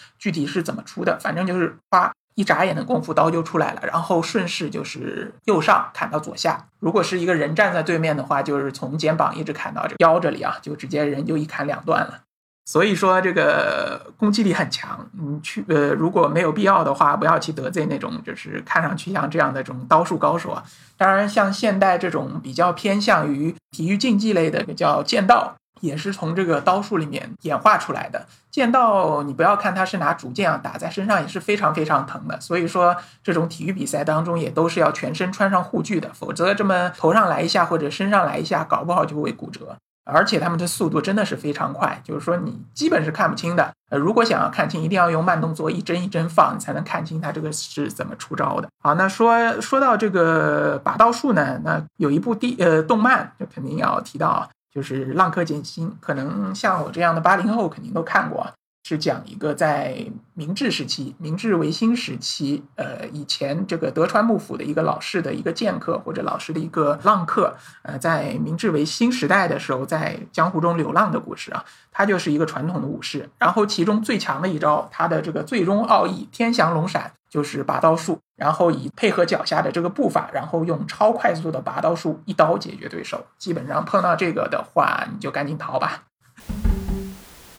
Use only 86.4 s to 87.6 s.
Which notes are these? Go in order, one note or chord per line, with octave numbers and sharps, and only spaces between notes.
G#3
G#3
G3
G3